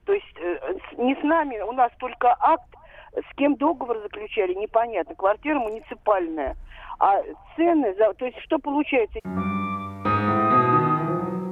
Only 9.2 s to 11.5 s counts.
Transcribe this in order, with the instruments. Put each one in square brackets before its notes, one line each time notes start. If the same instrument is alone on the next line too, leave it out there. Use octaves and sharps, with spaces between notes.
[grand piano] F#2
[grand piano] G2 [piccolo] D6
[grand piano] G#2 [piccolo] D#6
[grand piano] A2
B2
D#3
E3
F3
F#3